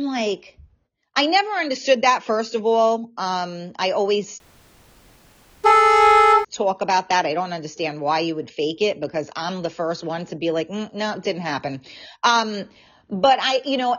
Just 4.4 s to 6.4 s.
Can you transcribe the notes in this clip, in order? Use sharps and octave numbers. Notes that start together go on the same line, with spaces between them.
G#4 A4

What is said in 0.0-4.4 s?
like, I never understood that, first of all. Um, I always